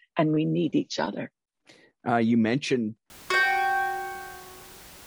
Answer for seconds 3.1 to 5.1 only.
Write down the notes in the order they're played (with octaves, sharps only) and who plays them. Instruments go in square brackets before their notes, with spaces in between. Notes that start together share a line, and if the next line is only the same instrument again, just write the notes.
[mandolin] F#4 G5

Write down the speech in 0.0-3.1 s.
and we need each other. Uh, you mentioned